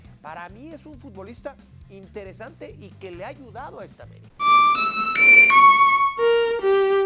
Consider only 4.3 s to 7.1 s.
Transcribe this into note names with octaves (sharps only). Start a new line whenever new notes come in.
D6
E6
D7
C#6
A#4
G4